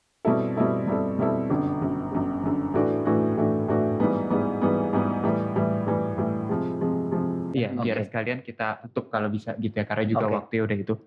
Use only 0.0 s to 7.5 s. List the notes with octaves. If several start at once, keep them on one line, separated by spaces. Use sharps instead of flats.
B2 G3 C4 E4 A4
B2 G3 C4 E4 A4
B2 G3 C4 E4 A4
B2 G3 C4 E4 A4
G1 F#2 D3
G1 F#2 D3
G1 F#2 D3
G1 F#2 D3
A2 E3 A3 D4 F#4
A2 E3 A3 D4 F#4
A2 E3 A3 D4 F#4
A2 E3 A3 D4 F#4
G#2 E3 G3 B3
G#2 E3 G3 B3
G#2 E3 G3 B3
G#2 E3 G3 B3
A2 E3 G3
A2 E3 G3
A2 E3 G3
A2 E3 G3
C3 F3 G#3
C3 F3 G#3
C3 F3 G#3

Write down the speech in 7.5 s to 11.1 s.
Iya, Oke. biar sekalian kita tutup kalau bisa gitu ya, karena juga Oke. waktu udah itu.